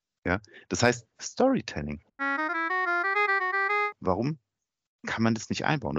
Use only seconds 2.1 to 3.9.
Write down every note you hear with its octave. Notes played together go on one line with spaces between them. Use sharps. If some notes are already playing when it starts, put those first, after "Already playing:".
C#4
D#4
F4
E4
F#4
F4
G4
G#4
G4
F#4
G4
G#4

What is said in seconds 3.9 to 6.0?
Warum kann man das nicht einbauen?